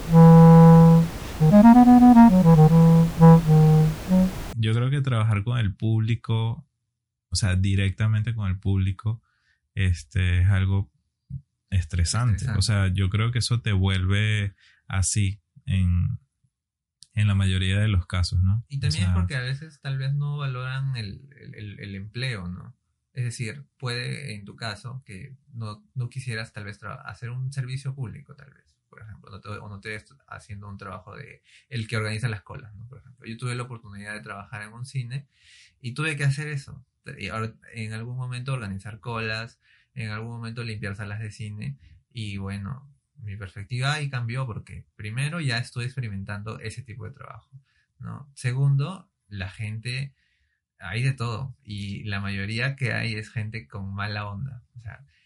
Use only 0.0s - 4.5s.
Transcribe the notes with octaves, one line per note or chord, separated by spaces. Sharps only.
E3
D#3
G#3
A#3
B3
B3
B3
A#3
F#3
E3
D#3
E3
E3
D#3
F#3